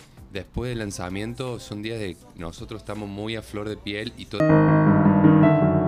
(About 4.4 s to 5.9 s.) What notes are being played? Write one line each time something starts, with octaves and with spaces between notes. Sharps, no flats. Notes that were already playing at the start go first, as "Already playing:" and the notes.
Already playing: D#3 D#5
G#1
G#1
G2
G2
D#3
D3 E5
F#2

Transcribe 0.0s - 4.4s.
después del lanzamiento son días de nosotros estamos muy a flor de piel y todo